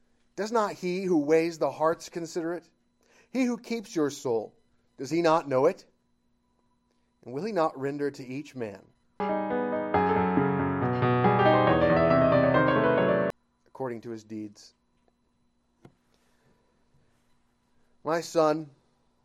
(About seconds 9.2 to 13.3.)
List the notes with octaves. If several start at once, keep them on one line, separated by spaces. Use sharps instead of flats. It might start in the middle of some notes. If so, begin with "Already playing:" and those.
Already playing: G3 G#4
D#4
B3
D#4
F#2 G#4
A4
F#2
C#3
F#2
B2
B2
G3 G#4
G4
D#4
C5
E2 C#5
D5
E2
E5
C3 E5
D#5
C3 D5
C#5
D#3 C5
C#5
A3
B4
F#3 C#5
D5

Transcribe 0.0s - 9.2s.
does not he who weighs the hearts consider it? He who keeps your soul, does he not know it? And will he not render to each man